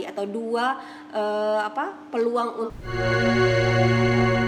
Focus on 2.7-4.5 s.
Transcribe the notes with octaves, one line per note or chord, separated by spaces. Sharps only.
A#2 F#4 C#5 F#6 C7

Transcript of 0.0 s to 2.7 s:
atau dua uh, apa peluang